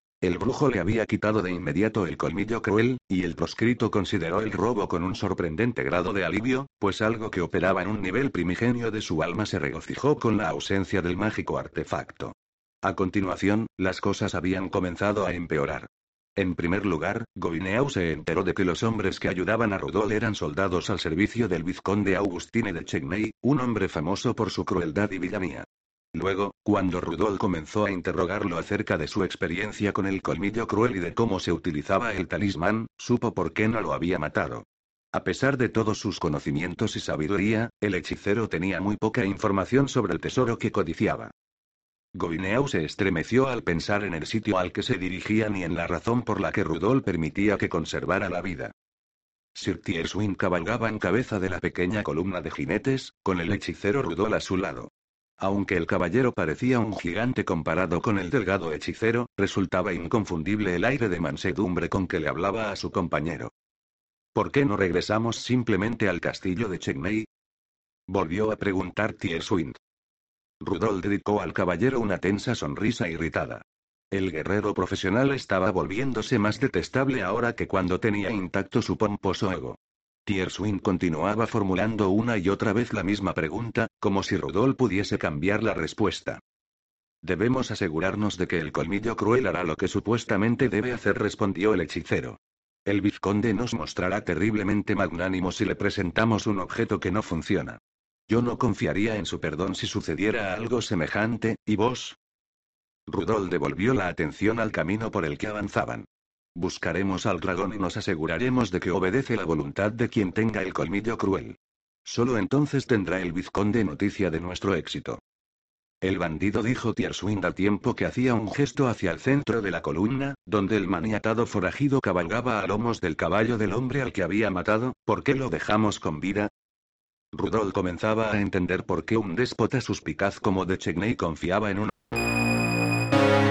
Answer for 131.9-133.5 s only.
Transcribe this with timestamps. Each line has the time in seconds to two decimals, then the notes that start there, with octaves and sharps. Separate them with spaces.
132.12 A#1 D#7
133.12 G#2 C#3 C#4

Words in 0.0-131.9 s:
El brujo le había quitado de inmediato el colmillo cruel, y el proscrito consideró el robo con un sorprendente grado de alivio, pues algo que operaba en un nivel primigenio de su alma se regocijó con la ausencia del mágico artefacto. A continuación, las cosas habían comenzado a empeorar. En primer lugar, Goineau se enteró de que los hombres que ayudaban a Rudol eran soldados al servicio del vizconde Augustine de Chegney, un hombre famoso por su crueldad y villanía. Luego, cuando Rudol comenzó a interrogarlo acerca de su experiencia con el colmillo cruel y de cómo se utilizaba el talismán, supo por qué no lo había matado. A pesar de todos sus conocimientos y sabiduría, el hechicero tenía muy poca información sobre el tesoro que codiciaba. Goineau se estremeció al pensar en el sitio al que se dirigían y en la razón por la que Rudol permitía que conservara la vida. Sir Tierswin cabalgaba en cabeza de la pequeña columna de jinetes, con el hechicero Rudol a su lado. Aunque el caballero parecía un gigante comparado con el delgado hechicero, resultaba inconfundible el aire de mansedumbre con que le hablaba a su compañero. ¿Por qué no regresamos simplemente al castillo de Chegney? Volvió a preguntar Tierswin. Rudolf dedicó al caballero una tensa sonrisa irritada. El guerrero profesional estaba volviéndose más detestable ahora que cuando tenía intacto su pomposo ego. Tierswin continuaba formulando una y otra vez la misma pregunta, como si Rudolf pudiese cambiar la respuesta. Debemos asegurarnos de que el colmillo cruel hará lo que supuestamente debe hacer, respondió el hechicero. El vizconde nos mostrará terriblemente magnánimo si le presentamos un objeto que no funciona. Yo no confiaría en su perdón si sucediera algo semejante, ¿y vos? Rudol devolvió la atención al camino por el que avanzaban. Buscaremos al dragón y nos aseguraremos de que obedece la voluntad de quien tenga el colmillo cruel. Solo entonces tendrá el vizconde noticia de nuestro éxito. El bandido dijo Tierswind al tiempo que hacía un gesto hacia el centro de la columna, donde el maniatado forajido cabalgaba a lomos del caballo del hombre al que había matado, ¿por qué lo dejamos con vida? Rudolf comenzaba a entender por qué un déspota suspicaz como de Chegney confiaba en un